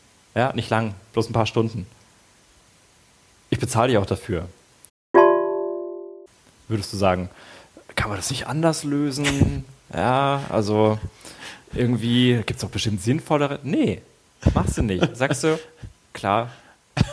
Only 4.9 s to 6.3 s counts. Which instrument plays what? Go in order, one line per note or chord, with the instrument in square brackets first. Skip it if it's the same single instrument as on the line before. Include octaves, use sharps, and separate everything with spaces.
[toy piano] F4 G4 D5 E5 A5 C6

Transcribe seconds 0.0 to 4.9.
Ja, nicht lang, bloß ein paar Stunden. Ich bezahle dich auch dafür.